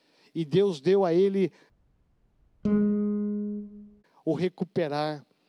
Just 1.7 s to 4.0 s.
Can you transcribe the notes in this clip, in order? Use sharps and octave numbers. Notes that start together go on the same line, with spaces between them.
G#3